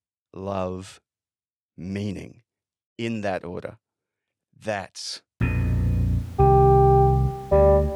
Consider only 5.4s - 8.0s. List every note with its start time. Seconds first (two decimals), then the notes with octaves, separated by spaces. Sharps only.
5.41 A#1 F2 B2
6.39 C2 D#3 G4
7.52 D2 G3